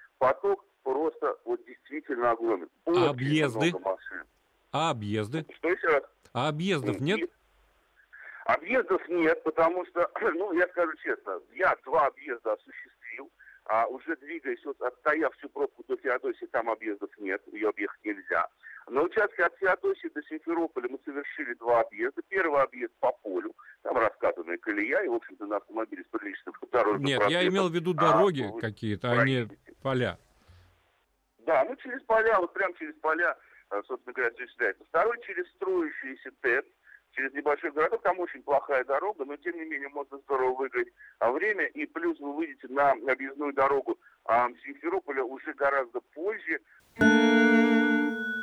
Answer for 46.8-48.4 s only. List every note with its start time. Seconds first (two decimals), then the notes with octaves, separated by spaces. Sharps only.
47.01 A3 A#3 D4 F#6